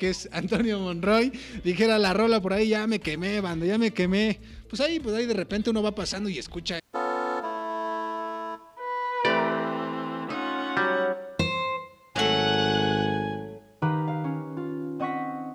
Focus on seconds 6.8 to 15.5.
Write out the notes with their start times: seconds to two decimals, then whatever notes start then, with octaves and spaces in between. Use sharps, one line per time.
6.94 B3 C#4 F4 A4
7.43 A3 E4
8.80 B4
9.25 E3 A3 C4 G4 D5
10.30 C#4 D#4 F4 F#5
10.77 F#3 G3
11.39 C5
12.16 G#1 F#3 A3 F#5 G#5 F#6
13.82 D#3 D#4 G4 B4 F5 A#5
14.08 F5
14.24 C#4
14.57 F4
14.99 C4 D#5 F#5 C#6 A#6 B6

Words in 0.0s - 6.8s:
que es Antonio Monroy. Dijera la rola por ahí, ya me quemé, banda, ya me quemé. Pues ahí, pues ahí de repente uno va pasando y escucha